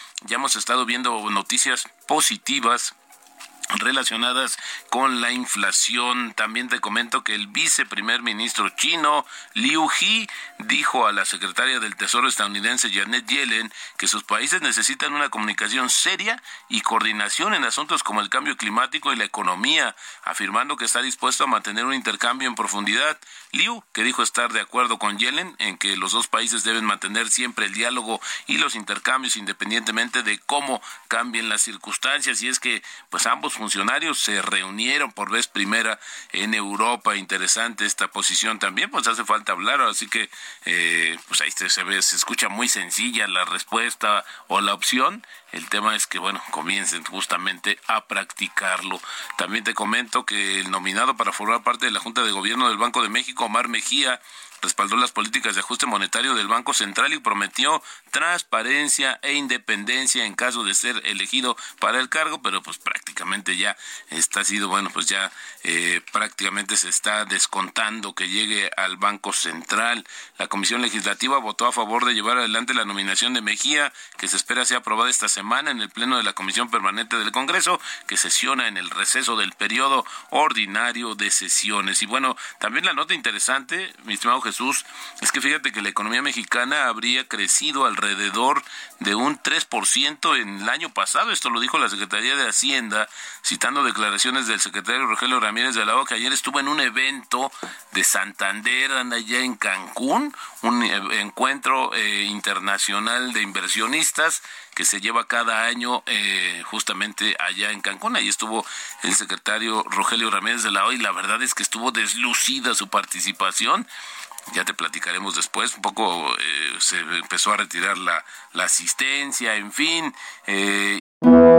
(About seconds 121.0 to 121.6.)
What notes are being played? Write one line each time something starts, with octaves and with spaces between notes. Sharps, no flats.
E3 B3